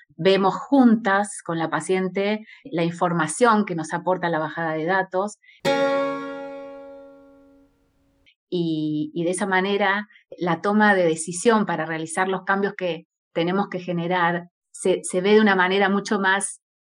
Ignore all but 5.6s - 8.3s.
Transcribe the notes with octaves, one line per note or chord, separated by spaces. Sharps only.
C#4 A#4 A#5